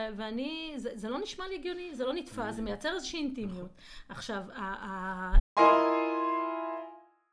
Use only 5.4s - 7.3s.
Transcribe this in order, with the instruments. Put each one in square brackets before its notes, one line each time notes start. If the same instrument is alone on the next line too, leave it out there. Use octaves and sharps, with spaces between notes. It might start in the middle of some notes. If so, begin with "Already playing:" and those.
[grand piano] E4 F4 A#4 D#5 G#5 C6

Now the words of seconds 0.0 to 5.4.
ואני, זה, זה לא נשמע לי הגיוני, זה לא נתפס, זה מייצר איזושהי אינטימיות. עכשיו, ה... ה...